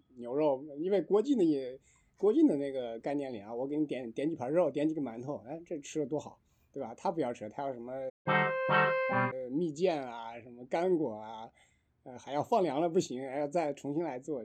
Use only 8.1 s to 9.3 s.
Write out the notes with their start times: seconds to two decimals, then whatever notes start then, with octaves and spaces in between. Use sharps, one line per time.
8.27 D#3 G3 D#4 F#4 A4 C5
8.69 D#3 G3 D#4 F#4 A4
9.09 B2 G3 C4